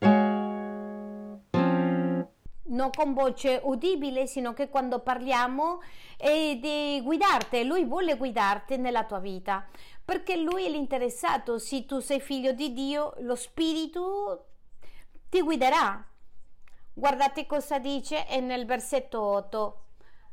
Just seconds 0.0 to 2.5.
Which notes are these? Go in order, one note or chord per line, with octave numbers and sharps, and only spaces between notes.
G#3 F#4 C#5 F5
F3 C4 C#4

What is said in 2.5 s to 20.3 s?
Non con voce udibile, sino che quando parliamo è di guidarti. Lui vuole guidarti nella tua vita perché lui è l'interessato. Se tu sei figlio di Dio, lo Spirito ti guiderà. Guardate cosa dice nel versetto 8.